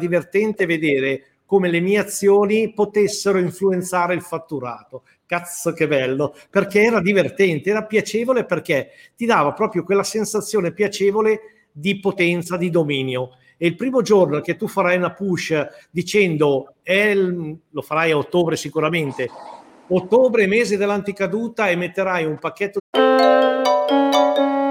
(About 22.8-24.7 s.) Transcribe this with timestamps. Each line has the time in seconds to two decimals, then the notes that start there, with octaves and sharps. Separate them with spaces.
22.95 C4 A4
23.19 D5 F5
23.42 A#4
23.65 D5 F#5 B5 D6
23.89 C#4 A#4
24.12 D5 F#5 B5 D6
24.36 C#4 C#5